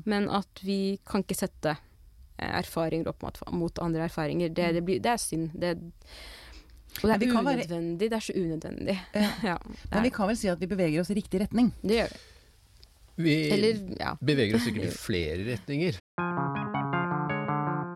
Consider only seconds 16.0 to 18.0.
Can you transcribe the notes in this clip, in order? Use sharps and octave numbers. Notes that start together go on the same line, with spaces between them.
F3 G#5
C#3
G#3 G#5
C#3 F#5
F3 F5
D3
G#3 C#5
D3
F3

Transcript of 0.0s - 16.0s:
Men at vi kan ikke sette eh, erfaringer opp mot, andre erfaringer. Det, det, blir, det er synd. Det, og det er unødvendig. være- Det er så unødvendig. Ja. Ja, det, Men vi er, kan vel si at vi beveger oss i riktig retning. det gjør vi. Vi Eller, ja. beveger oss sikkert i flere retninger.